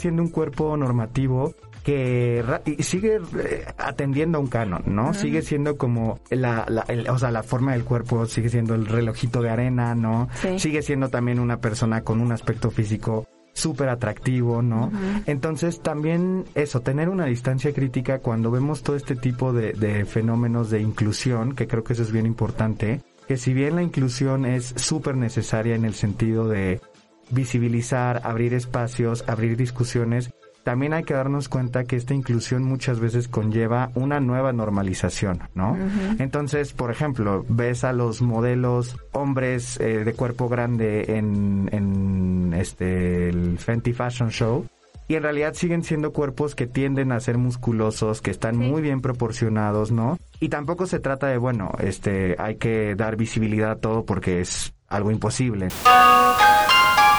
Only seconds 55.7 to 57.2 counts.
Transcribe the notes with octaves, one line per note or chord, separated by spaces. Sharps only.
B3 C#5
D#5 G#5 C6 G6
C6 F6
G#5 D6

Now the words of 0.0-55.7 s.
siendo un cuerpo normativo que sigue eh, atendiendo a un canon, ¿no? Sigue siendo como la, la o sea, la forma del cuerpo sigue siendo el relojito de arena, ¿no? Sigue siendo también una persona con un aspecto físico súper atractivo, ¿no? Entonces también eso, tener una distancia crítica cuando vemos todo este tipo de, de fenómenos de inclusión, que creo que eso es bien importante, que si bien la inclusión es súper necesaria en el sentido de visibilizar, abrir espacios, abrir discusiones, también hay que darnos cuenta que esta inclusión muchas veces conlleva una nueva normalización, ¿no? Entonces, por ejemplo, ves a los modelos hombres eh, de cuerpo grande en, en este el Fenty Fashion Show y en realidad siguen siendo cuerpos que tienden a ser musculosos, que están muy bien proporcionados, ¿no? Y tampoco se trata de, bueno, este, hay que dar visibilidad a todo porque es algo imposible,